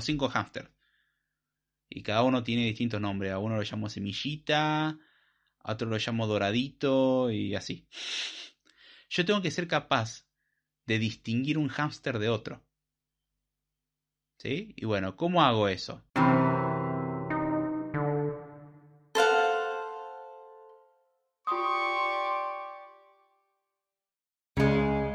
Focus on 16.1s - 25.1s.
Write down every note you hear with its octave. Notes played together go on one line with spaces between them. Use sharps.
F#2 C3 E3 C4
D#4
D3
A4 C5 F5 F#5
F4 G4 D5 C6 C#6 D#6
C#2 C#3 G#3